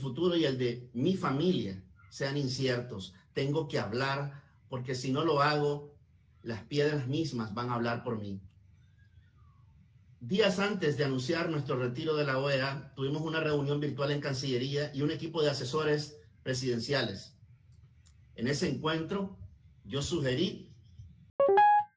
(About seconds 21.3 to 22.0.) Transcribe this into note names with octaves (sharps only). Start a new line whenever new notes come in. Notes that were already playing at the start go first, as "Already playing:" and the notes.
C#5
G4
G#5